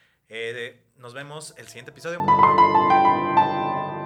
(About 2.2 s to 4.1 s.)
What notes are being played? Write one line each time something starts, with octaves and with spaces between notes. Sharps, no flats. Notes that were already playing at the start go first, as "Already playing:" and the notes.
Already playing: G2 D3 G3 A5
B5
B5
C6
B5
A5
G5
B5
A5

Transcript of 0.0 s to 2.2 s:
Eh, nos vemos el siguiente episodio.